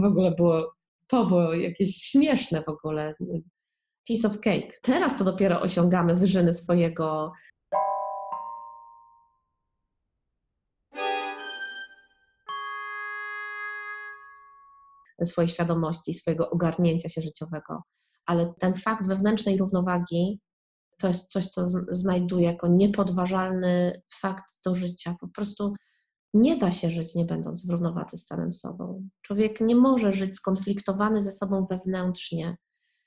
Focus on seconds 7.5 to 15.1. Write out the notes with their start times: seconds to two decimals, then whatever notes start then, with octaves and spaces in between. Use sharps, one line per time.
7.72 D5 D#5 F#5 G5 B5 C6
8.32 A#5 C6
10.94 D4 G4 G#4 B4 D#6 G#6
11.40 G6
12.49 G#4 C#6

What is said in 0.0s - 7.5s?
ogóle było, to było jakieś śmieszne w ogóle, piece of cake. Teraz to dopiero osiągamy wyżyny swojego,